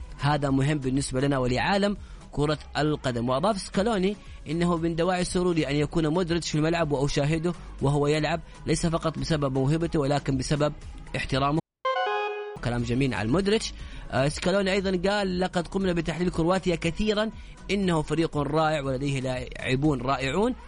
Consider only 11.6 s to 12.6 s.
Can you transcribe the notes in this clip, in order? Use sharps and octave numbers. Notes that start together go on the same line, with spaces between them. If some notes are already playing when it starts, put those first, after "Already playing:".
C5
F#5
G#4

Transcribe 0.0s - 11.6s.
هذا مهم بالنسبة لنا ولعالم. كرة القدم. وأضاف سكالوني إنه من دواعي سروري أن يكون مودريتش في الملعب وأشاهده وهو يلعب ليس فقط بسبب موهبته ولكن بسبب احترامه.